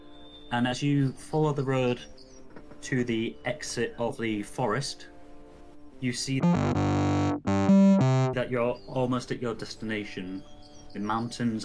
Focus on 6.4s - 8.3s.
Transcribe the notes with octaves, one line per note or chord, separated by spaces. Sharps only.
F3
G1
G1
G2
G3
C3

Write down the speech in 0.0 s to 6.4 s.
And as you follow the road to the exit of the forest, you see